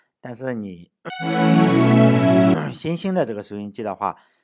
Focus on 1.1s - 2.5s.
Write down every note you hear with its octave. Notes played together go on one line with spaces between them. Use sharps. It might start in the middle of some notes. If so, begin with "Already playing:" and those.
Already playing: F#5
E3 A3 C#4 E4
B2 F#3 A3 C#4 E4 C#5
B2 A3 C#4 E5
A2 F#3 C#4 E4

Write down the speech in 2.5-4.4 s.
新兴的这个收音机的话，